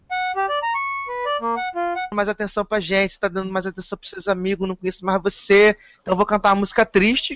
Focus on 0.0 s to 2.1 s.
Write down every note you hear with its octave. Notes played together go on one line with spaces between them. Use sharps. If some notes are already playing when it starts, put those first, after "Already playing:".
F#5
G4
D5
A#5
C#6
B4
D5
A#3
F#5
F4
F#5